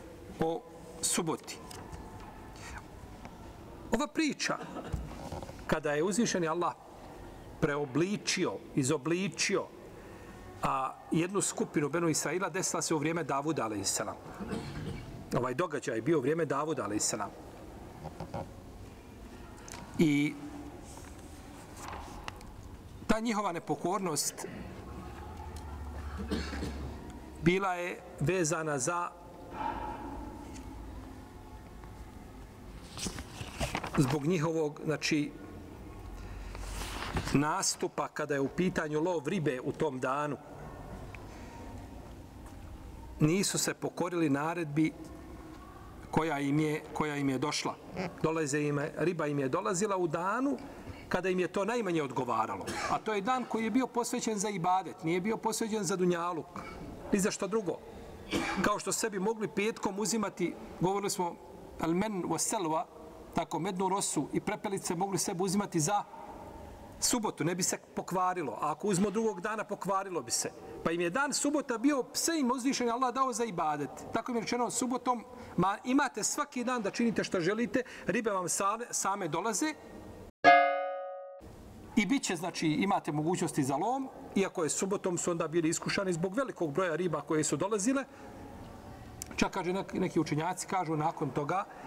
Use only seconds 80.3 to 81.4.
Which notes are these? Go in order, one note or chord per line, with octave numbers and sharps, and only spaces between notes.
C#5 D#5 F5 F#5